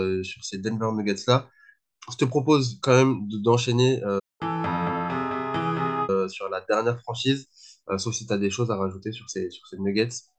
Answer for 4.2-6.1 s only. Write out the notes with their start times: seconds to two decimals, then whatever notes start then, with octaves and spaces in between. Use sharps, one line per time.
4.42 E3 A4
4.64 F2
4.87 F2
5.09 C3 G#4
5.31 C3
5.54 E3
5.77 C3